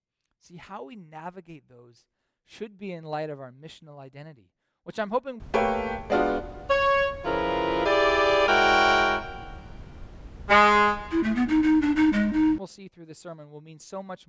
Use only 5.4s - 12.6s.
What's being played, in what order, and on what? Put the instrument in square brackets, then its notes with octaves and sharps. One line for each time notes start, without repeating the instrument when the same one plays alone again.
[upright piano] A3 A#3 G4 B4 C#5 G5
G#3 B3 D4 F4 F#4
[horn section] C#5
C#3 F3 E4 F4 A#4 B4
E4 G4 G#4 D5
G#3 E4 F#4 A#4 C#5 G5
[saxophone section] G#3
[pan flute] E4
A3
B3
D#4
D#4
D4
D#4
G#3
D#4